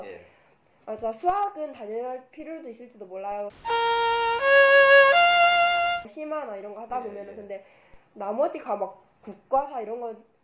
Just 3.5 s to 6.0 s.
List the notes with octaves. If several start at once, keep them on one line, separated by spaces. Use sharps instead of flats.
A#4
C#5
F5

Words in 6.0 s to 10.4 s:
심화나 이런 거 하다 예, 보면은 예. 근데 나머지 과막 국과사 이런 거